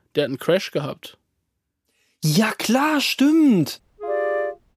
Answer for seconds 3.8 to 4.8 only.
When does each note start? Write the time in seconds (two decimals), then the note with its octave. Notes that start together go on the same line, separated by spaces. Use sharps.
4.01 G#4
4.03 F4
4.06 G4
4.08 D5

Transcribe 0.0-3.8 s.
Der hat einen Crash gehabt. Ja, klar, stimmt.